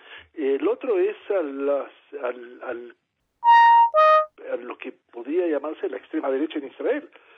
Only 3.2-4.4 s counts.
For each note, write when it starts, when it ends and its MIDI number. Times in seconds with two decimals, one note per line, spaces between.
3.44 3.86 82
3.95 4.21 75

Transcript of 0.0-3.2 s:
El otro es a las, al, al